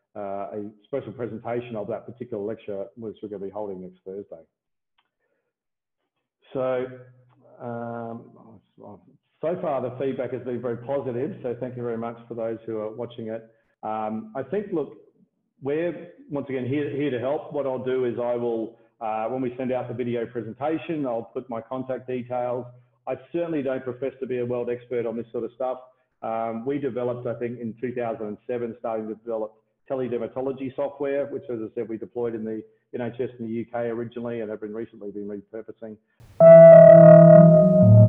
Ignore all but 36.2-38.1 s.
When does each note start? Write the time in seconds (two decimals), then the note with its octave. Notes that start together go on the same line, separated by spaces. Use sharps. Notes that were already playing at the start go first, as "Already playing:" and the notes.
36.40 E3 E5
36.72 D#5
36.88 E3
37.04 D#5
37.35 F#3
37.82 A2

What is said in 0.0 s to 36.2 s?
uh a special presentation of that particular lecture, which we're going to be holding next Thursday. So, um, so far, the feedback has been very positive. So thank you very much for those who are watching it. Um, I think, look, we're once again here, here to help. What I'll do is I will, uh, when we send out the video presentation, I'll put my contact details. I certainly don't profess to be a world expert on this sort of stuff. Um, we developed, I think, in 2007, starting to develop teledermatology software, which, as I said, we deployed in the NHS in the UK originally and have been recently been repurposing.